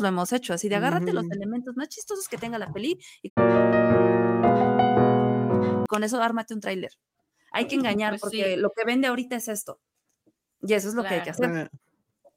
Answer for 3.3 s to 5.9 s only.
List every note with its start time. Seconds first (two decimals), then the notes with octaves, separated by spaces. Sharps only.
3.37 A#2 F#3 A#3 D5
3.55 D#5
3.73 D#5
3.90 A#2 F#3 A#3
4.43 B2 G#3 B3 F5
4.61 F#5
4.79 F#5
4.97 B2 G#3 B3
5.50 G#2 F#3 B3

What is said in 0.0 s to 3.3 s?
lo hemos hecho, así de agárrate los elementos más chistosos que tenga la peli y